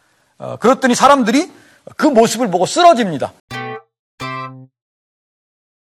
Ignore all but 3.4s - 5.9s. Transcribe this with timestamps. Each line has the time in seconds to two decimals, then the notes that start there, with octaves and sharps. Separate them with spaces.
3.51 B2 A3 E4 G4
4.20 C3 C4 G4 C5 E5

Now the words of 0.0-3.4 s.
어, 그랬더니 사람들이 그 모습을 보고 쓰러집니다.